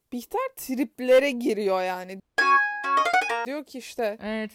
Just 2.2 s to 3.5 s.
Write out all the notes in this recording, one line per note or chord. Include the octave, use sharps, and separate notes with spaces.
C#4 F#4 G#5
C#4 F#4
D#5
F5
F#5
G#5
A#3 A#5